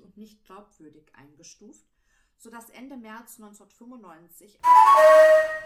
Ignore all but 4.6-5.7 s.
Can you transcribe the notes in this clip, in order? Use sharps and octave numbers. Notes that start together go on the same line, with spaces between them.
B5
A5
C#6
D#5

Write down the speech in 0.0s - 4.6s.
und nicht glaubwürdig eingestuft, sodass Ende März 1995